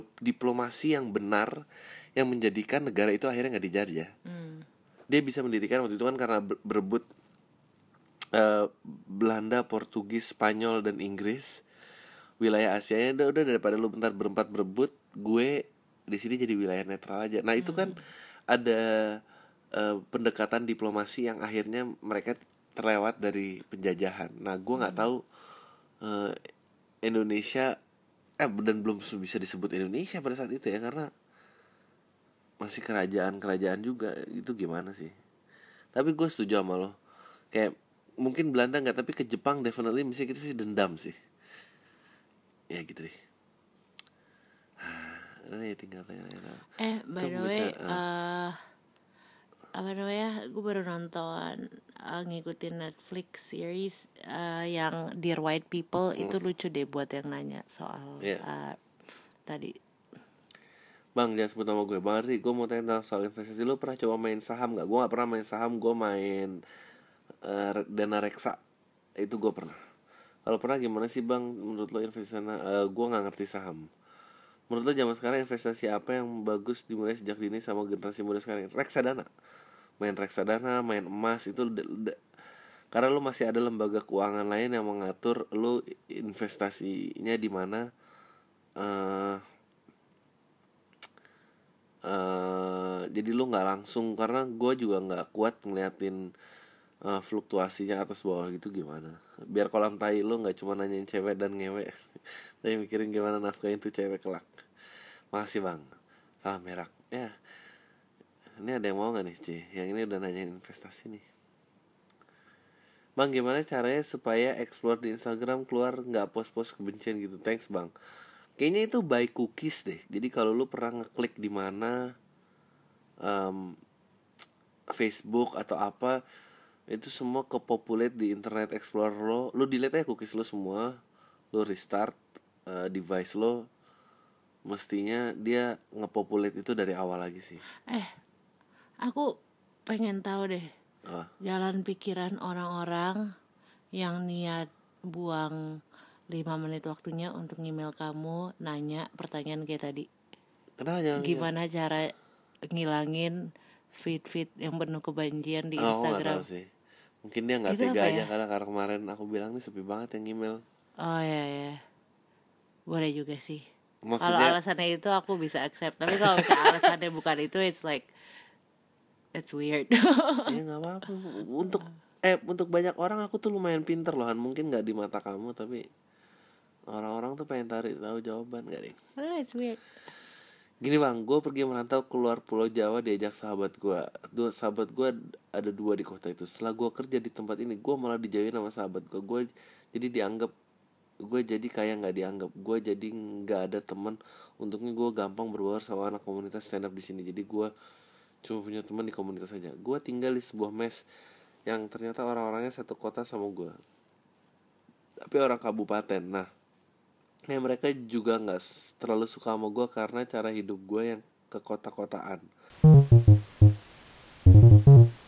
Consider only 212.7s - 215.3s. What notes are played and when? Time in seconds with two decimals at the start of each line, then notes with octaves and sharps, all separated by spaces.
212.84 D#3
212.94 C#3
213.12 A#2
213.27 G#2
213.61 G#2
214.46 F#2
214.54 G#2
214.62 A#2
214.71 G#2
214.87 C#3
214.97 A#2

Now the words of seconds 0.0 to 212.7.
diplomasi yang benar yang menjadikan negara itu akhirnya nggak dijajah. Hmm. dia bisa mendirikan waktu itu kan karena ber- berebut eh, Belanda, Portugis, Spanyol dan Inggris. Wilayah Asia udah udah daripada lu bentar berempat berebut gue di sini jadi wilayah netral aja. Nah itu kan ada eh, pendekatan diplomasi yang akhirnya mereka terlewat dari penjajahan. Nah gue nggak tahu eh, Indonesia eh dan belum bisa disebut Indonesia pada saat itu ya karena masih kerajaan-kerajaan juga itu gimana sih? Tapi gue setuju sama lo. Kayak mungkin Belanda nggak tapi ke Jepang definitely mesti kita sih dendam sih. Ya gitu deh. Ini tinggal Eh, by the way, eh apa namanya? Gue baru nonton eh, ngikutin Netflix series eh, yang Dear White People itu lucu deh buat yang nanya soal Iya. eh, tadi. Bang jangan sebut nama gue Bang Ardi gue mau tanya tentang soal investasi Lu pernah coba main saham gak? Gue gak pernah main saham Gue main eh, dana reksa Itu gue pernah Kalau pernah gimana sih bang Menurut lo investasi sana Eh, Gue gak ngerti saham Menurut lo zaman sekarang investasi apa yang bagus dimulai sejak dini sama generasi muda sekarang Reksadana Main reksadana, main emas Itu karena lu masih ada lembaga keuangan lain yang mengatur lu investasinya di mana eh eh jadi lu nggak langsung karena gue juga nggak kuat ngeliatin eh, fluktuasinya atas bawah gitu gimana. Biar kolam tai lu nggak cuma nanyain cewek dan ngewe tapi mikirin gimana nafkahin tuh cewek kelak. Makasih bang. Salam merak ya ini ada yang mau nggak nih Ci? Yang ini udah nanyain investasi nih. Bang gimana caranya supaya explore di Instagram keluar nggak post-post kebencian gitu? Thanks bang. Kayaknya itu by cookies deh. Jadi kalau lu pernah ngeklik di mana em, Facebook atau apa Itu semua kepopulate di Internet Explorer lo. Lu delete aja cookies lo semua. Lu restart eh, device lo. Mestinya dia ngepopulate itu dari awal lagi sih. Eh, aku pengen tahu deh Ah, jalan pikiran orang-orang yang niat buang 5 menit waktunya untuk email kamu nanya pertanyaan kayak tadi. kenapa jangan gimana cara ngilangin feed-feed yang penuh kebencian di oh, Instagram tahu sih. Mungkin dia nggak tega aja ya? karena karena kemarin aku bilang nih sepi banget yang email oh ya ya boleh juga sih. Kalau alasannya itu aku bisa accept tapi kalau misalnya alasannya bukan itu it's like it's weird ya nggak apa-apa untuk eh untuk banyak orang aku tuh lumayan pinter loh Han. mungkin nggak di mata kamu tapi orang-orang tuh pengen tarik tahu jawaban gak deh oh, it's weird Gini bang, gue pergi merantau keluar Pulau Jawa diajak sahabat gue. Dua sahabat gue ada dua di kota itu. Setelah gue kerja di tempat ini, gue malah dijauhin sama sahabat gue. Gue jadi dianggap, gue jadi kayak nggak dianggap. Gue jadi nggak ada teman. Untungnya gue gampang berbaur sama anak komunitas stand up di sini. Jadi gue cuma punya teman di komunitas saja. Gue tinggal di sebuah mes yang ternyata orang-orangnya satu kota sama gue. Tapi orang kabupaten. Nah, Nah mereka juga nggak terlalu suka sama gue karena cara hidup gue yang ke kota-kotaan